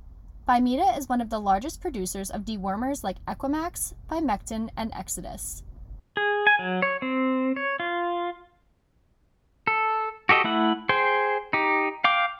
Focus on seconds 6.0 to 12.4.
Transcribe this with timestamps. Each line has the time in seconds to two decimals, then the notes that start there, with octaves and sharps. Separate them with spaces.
6.17 G#4
6.47 G#5
6.59 F#3
6.82 C#5
7.02 C4
7.56 C#5
7.80 F4
9.67 A4
10.29 F#4 G4 A4 D#5
10.44 A3 E4 F#5
10.89 G#4 C5 G5
11.53 D#4 G4
12.04 F5 G5 D6